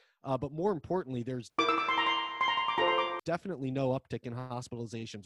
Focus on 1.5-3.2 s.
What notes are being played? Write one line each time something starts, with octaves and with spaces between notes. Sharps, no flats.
E4 A#4 D6
E6
D6
C6
A#5
C6
C6
A#5
C6
D6
F4 A4 C5 A#5
C6
D6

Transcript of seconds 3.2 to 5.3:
definitely no uptick in hospitalizations